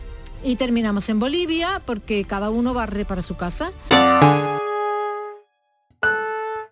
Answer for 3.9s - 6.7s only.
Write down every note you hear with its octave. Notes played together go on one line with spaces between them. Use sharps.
F2 D5 F#5
D3 G#4 G#5
A4 F#6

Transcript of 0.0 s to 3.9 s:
Y terminamos en Bolivia porque cada uno barre para su casa.